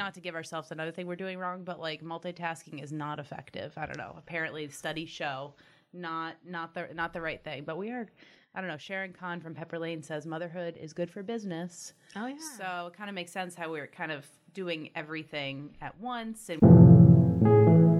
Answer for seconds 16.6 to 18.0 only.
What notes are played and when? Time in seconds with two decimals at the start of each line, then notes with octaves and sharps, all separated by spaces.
16.62 F2 A2 C3 E3 F3
17.41 A2 G#4
17.67 E3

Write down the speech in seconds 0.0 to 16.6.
not to give ourselves another thing we're doing wrong, but like multitasking is not effective. I don't know. Apparently, studies show not not the not the right thing. But we are, I don't know. Sharon Kahn from Pepper Lane says motherhood is good for business. Oh, yeah. So it kind of makes sense how we're kind of doing everything at once, and